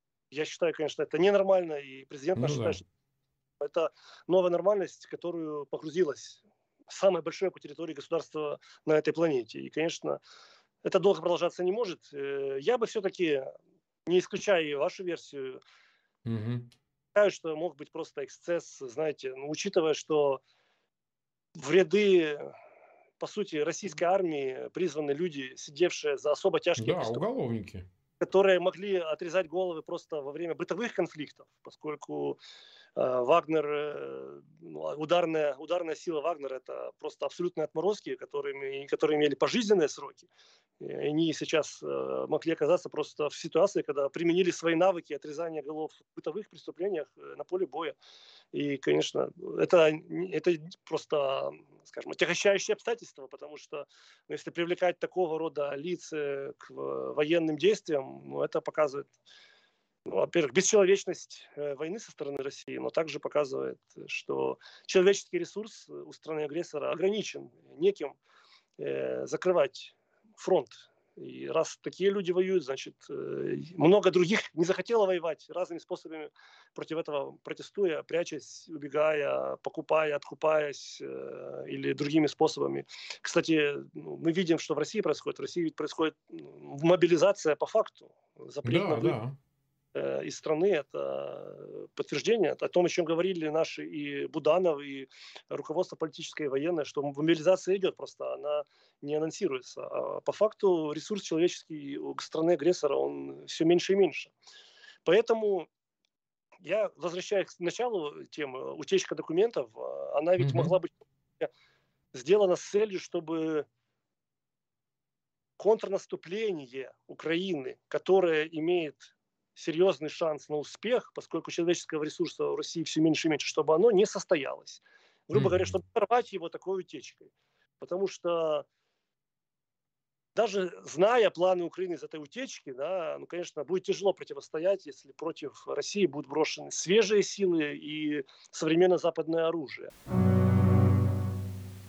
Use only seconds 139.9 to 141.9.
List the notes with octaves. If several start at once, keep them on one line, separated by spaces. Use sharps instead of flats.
G2 B2 F#3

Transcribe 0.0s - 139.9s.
Я считаю, конечно, это ненормально, и президент ну, считает, да. что это новая нормальность, которую погрузилась самое большое по территории государства на этой планете. И, конечно, это долго продолжаться не может. Э, я бы все-таки, не исключая вашу версию, угу. считаю, что мог быть просто эксцесс, знаете, ну, учитывая, что в ряды, по сути, российской армии призваны люди, сидевшие за особо тяжкие да, уголовники которые могли отрезать головы просто во время бытовых конфликтов, поскольку э, Вагнер, э, ну, ударная, ударная сила Вагнера это просто абсолютные отморозки, которые, которые имели пожизненные сроки. Они сейчас э, могли оказаться просто в ситуации, когда применили свои навыки отрезания голов в бытовых преступлениях э, на поле боя. И, конечно, это, это просто, скажем, отягощающее обстоятельство, потому что ну, если привлекать такого рода лиц э, к военным действиям, ну, это показывает, ну, во-первых, бесчеловечность э, войны со стороны России, но также показывает, что человеческий ресурс у страны-агрессора ограничен неким э, закрывать фронт и раз такие люди воюют, значит, э, много других не захотело воевать разными способами против этого протестуя, прячась, убегая, покупая, откупаясь э, или другими способами. Кстати, ну, мы видим, что в России происходит. В России происходит мобилизация по факту. Запрет да, на да. Э, из страны. Это подтверждение о том, о чем говорили наши и Буданов, и руководство политическое и военное, что мобилизация идет, просто она не анонсируется. А по факту ресурс человеческий у страны-агрессора, он все меньше и меньше. Поэтому я возвращаюсь к началу темы, утечка документов, она ведь mm-hmm. могла быть сделана с целью, чтобы контрнаступление Украины, которое имеет серьезный шанс на успех, поскольку человеческого ресурса в России все меньше и меньше, чтобы оно не состоялось. Грубо mm-hmm. говоря, чтобы порвать его такой утечкой. Потому что даже зная планы Украины из этой утечки, да, ну, конечно, будет тяжело противостоять, если против России будут брошены свежие силы и современное западное оружие.